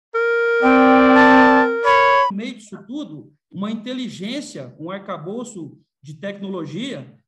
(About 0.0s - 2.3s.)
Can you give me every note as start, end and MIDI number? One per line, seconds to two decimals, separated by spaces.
0.15 2.23 70
0.63 1.75 60
0.63 1.61 74
0.63 1.12 79
1.15 1.61 81
1.85 2.23 73
1.85 2.28 83